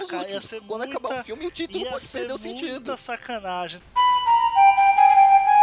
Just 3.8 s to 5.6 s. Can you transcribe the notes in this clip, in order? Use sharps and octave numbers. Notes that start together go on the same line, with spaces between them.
B5
A#5
G5
G5
G#5
G#5
G5
G#5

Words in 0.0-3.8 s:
os cara, ia últimos. ser Quando muita- acabar o filme, o título Ia pode ser perder o muita sentido. sacanagem